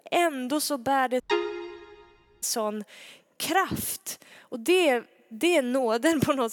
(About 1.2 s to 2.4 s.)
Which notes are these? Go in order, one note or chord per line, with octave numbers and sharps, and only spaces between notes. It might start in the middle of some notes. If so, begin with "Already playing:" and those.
F4 G#4 A#5